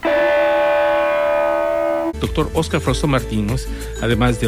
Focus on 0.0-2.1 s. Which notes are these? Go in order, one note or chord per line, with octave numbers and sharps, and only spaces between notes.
E4 D5